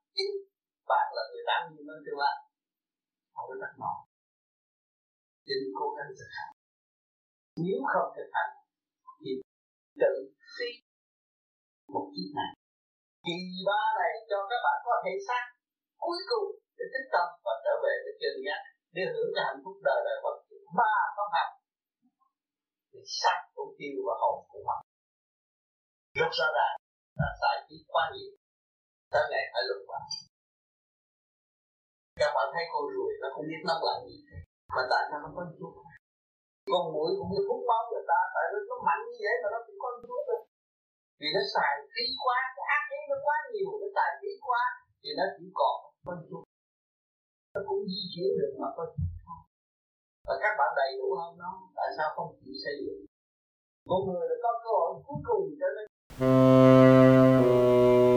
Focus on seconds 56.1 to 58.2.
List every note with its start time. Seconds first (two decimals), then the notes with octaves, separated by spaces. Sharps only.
56.20 C3
57.38 B2